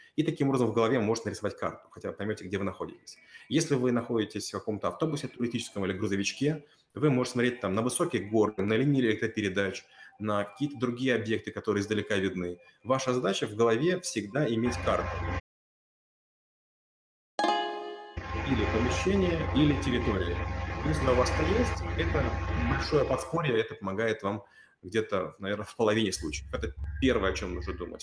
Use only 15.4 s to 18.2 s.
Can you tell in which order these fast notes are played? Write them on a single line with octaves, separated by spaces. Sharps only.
G#5 F4 G#4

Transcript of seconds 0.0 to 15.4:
И таким образом в голове можно нарисовать карту, хотя вы поймете, где вы находитесь. Если вы находитесь в каком-то автобусе туристическом или грузовичке, вы можете смотреть там на высокие горы, на линии электропередач, на какие-то другие объекты, которые издалека видны. Ваша задача в голове всегда иметь карту.